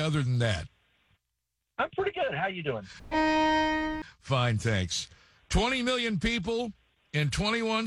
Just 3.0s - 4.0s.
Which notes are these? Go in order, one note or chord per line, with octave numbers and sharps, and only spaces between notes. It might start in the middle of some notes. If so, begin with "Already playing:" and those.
D#4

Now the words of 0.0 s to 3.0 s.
other than that i'm pretty good how you doing